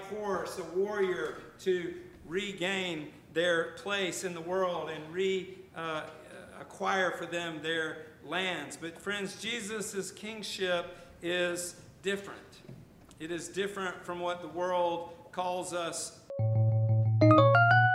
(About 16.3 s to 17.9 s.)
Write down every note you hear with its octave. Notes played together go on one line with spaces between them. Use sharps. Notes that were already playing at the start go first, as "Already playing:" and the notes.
Already playing: C#5
A2
A2
A2
A2
A2
A#2 D#4 D#5
D#6
A#2 C#5 C#6
A#2 F5 F6
A#2 F#5 F#6